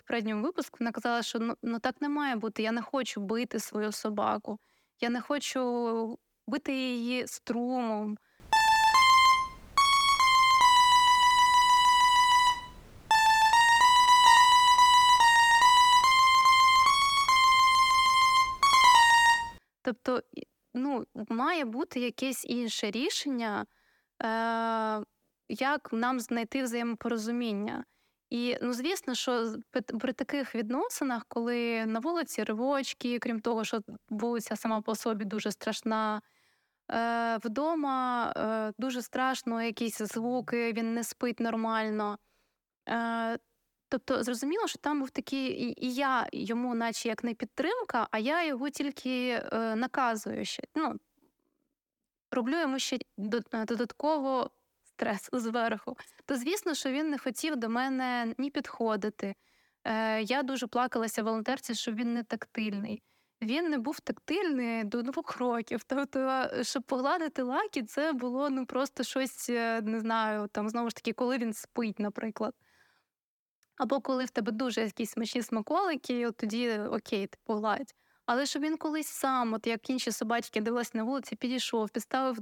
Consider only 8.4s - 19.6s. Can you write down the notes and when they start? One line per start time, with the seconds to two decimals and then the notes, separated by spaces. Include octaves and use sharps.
8.53 A5
8.94 C6
9.78 C#6
10.20 C6
10.61 B5
13.11 A5
13.53 A#5
13.81 B5
14.09 B5
14.26 A#5
14.37 B5
14.78 B5
15.20 A#5
15.62 B5
16.04 C6
16.45 C6
16.86 C#6
17.28 C6
18.63 C#6
18.73 C6
18.84 B5
18.95 A#5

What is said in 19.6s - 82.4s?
Тобто, ну, має бути якесь інше рішення, е, як нам знайти взаємопорозуміння. І ну, звісно, що при таких відносинах, коли на вулиці ривочки, крім того, що вулиця сама по собі дуже страшна, вдома е, дуже страшно, якісь звуки, він не спить нормально. Е, Тобто, зрозуміло, що там був такий, і, я йому, наче як не підтримка, а я його тільки е, наказую ще. Ну, Роблю йому ще додатково стрес зверху, то звісно, що він не хотів до мене ні підходити. Е, Я дуже плакалася волонтерці, що він не тактильний. Він не був тактильний до двох років. Тобто, щоб погладити лакі, це було ну просто щось, е, не знаю, там знову ж таки, коли він спить, наприклад. Або коли в тебе дуже якісь смачні смаколики, от тоді окей, ти погладь. Але щоб він колись сам, от як інші собачки дивилися на вулиці, підійшов, підставив